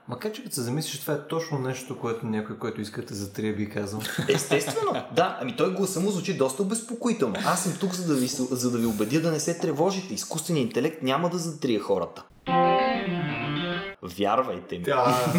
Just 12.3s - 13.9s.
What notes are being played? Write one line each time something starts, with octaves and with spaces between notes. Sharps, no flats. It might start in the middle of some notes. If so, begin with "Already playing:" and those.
F3 C4
G3
A#3
G3
F3
D3
A#2
D3
F3
G3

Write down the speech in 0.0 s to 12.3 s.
Макар че като се замислиш, това е точно нещо, което някой, който иска да те затрие, би казал. Естествено, да. Ами той гласа му звучи доста обезпокоително. Аз съм тук, за да ви, за да ви убедя да не се тревожите. Изкуственият интелект няма да затрие хората.